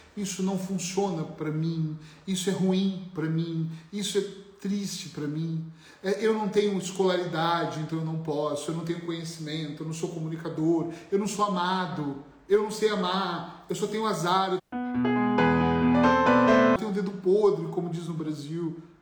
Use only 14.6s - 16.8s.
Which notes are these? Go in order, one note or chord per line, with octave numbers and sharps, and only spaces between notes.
B3
B2
G#4
G#3
E2 G#4 B4
B3
B2
D5
C4 A4 C5
B2 B4 D5
A3 C5 E5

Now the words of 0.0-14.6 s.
isso não funciona para mim, isso é ruim para mim, isso é triste para mim. É, eu não tenho escolaridade, então eu não posso, eu não tenho conhecimento, eu não sou comunicador, eu não sou amado, eu não sei amar, eu só tenho azar, eu